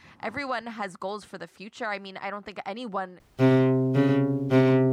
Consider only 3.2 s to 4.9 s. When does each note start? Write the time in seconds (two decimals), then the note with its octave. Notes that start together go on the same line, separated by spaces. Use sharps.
3.39 C3
3.95 C#3
4.51 C3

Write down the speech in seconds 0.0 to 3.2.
everyone has goals for the future. I mean, I don't think anyone